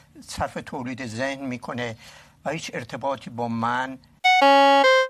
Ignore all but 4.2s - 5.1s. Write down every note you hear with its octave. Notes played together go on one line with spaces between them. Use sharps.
F#5
C#4
C5